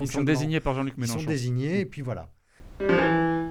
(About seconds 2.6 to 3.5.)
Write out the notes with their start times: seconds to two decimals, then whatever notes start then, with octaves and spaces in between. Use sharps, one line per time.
2.80 G3
2.89 F3
2.98 E3